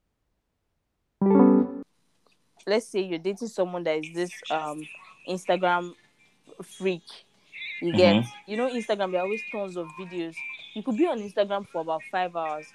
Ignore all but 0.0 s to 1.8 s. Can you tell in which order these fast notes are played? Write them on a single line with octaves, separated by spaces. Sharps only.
G3 G4 A4 C#4 B3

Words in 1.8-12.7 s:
let's say you're dating someone that is this um Instagram freak. You get, Mhm. you know, Instagram. There are always tons of videos. You could be on Instagram for about five hours.